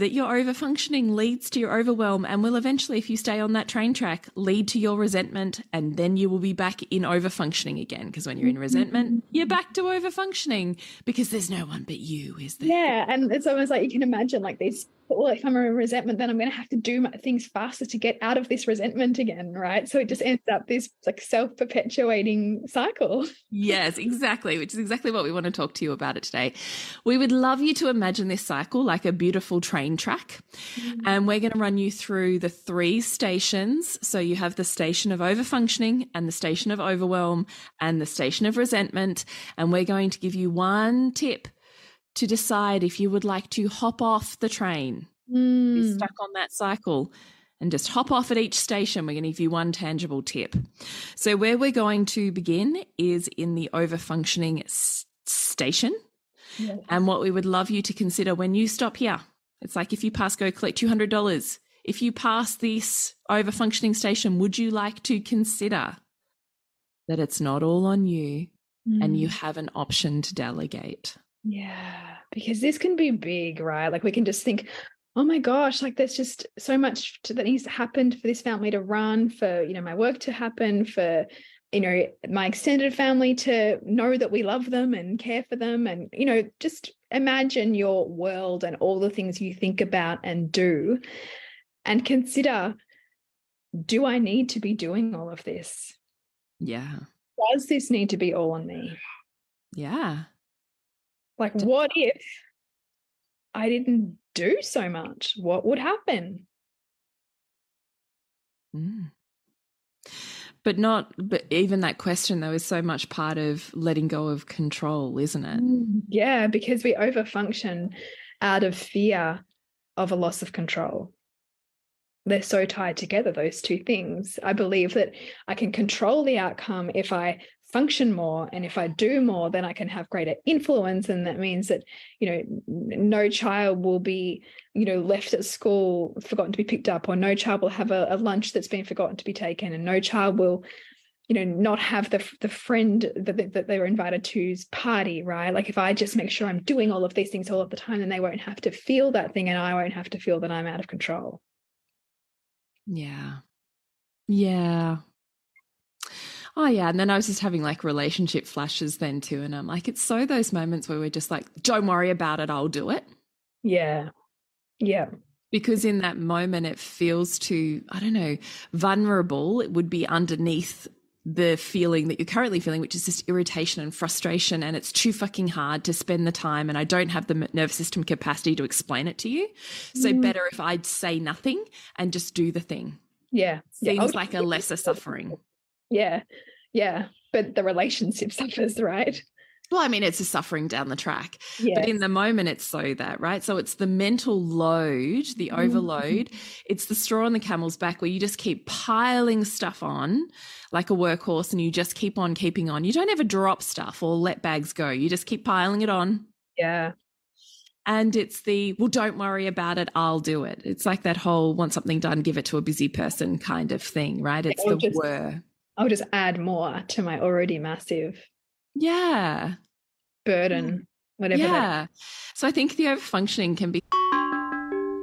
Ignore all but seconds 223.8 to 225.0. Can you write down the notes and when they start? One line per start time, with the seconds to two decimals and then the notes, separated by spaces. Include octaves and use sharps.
223.92 F#4 C#6
224.12 D4 C6
224.32 D4
224.52 D4
224.72 G4